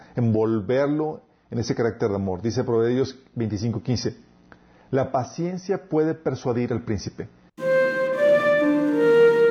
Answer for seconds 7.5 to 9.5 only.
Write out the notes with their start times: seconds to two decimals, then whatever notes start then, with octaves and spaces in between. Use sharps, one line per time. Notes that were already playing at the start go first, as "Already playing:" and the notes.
7.61 C5
8.15 D5
8.59 D4 C5
8.92 A#4